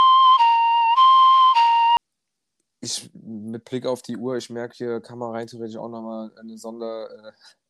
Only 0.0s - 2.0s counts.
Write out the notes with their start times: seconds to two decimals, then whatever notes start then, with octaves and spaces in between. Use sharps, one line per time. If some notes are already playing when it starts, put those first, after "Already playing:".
Already playing: C6
0.38 A#5
0.96 C6
1.55 A#5